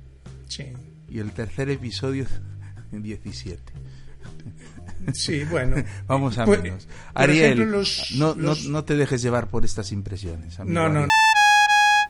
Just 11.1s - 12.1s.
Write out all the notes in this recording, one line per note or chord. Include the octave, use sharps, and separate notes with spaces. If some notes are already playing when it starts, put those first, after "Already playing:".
Already playing: A5
G#5
G#5